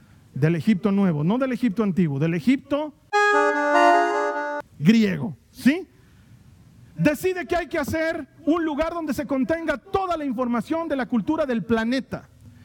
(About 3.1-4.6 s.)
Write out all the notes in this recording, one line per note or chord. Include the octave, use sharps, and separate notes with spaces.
G#4 G#5
D4
D4
F4 A#5
G#4
D4
D4